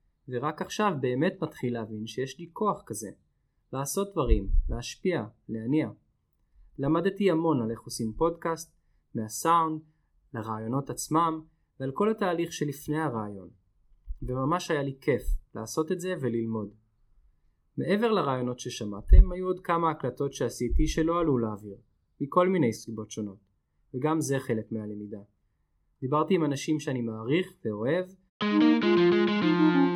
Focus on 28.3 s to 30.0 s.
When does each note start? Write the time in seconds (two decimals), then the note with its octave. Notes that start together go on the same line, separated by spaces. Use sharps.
28.42 G#3
28.52 D#4
28.62 A#3
28.82 G#3 F4
28.97 F3
29.12 G#3
29.28 G#3
29.42 F3 D#4
29.58 D#4
29.73 C#4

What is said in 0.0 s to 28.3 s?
ורק עכשיו באמת מתחיל להבין שיש לי כוח כזה. לעשות דברים, להשפיע, להניע. למדתי המון על איך עושים פודקאסט, מהסאונד, לרעיונות עצמם, ועל כל התהליך שלפני הרעיון. וממש היה לי כיף לעשות את זה וללמוד. מעבר לרעיונות ששמעתם, היו עוד כמה הקלטות שעשיתי שלא עלו לאוויר, מכל מיני סיבות שונות, וגם זה חלק מהלמידה. דיברתי עם אנשים שאני מעריך ואוהב,